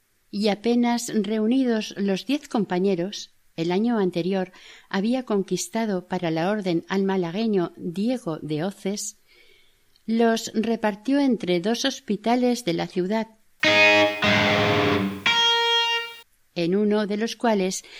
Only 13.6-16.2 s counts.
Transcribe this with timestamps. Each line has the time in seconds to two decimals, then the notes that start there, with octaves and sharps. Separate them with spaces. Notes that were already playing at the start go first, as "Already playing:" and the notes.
13.64 D#4 G#4
14.24 G2 G#3
15.27 A#4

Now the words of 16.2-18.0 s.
en uno de los cuales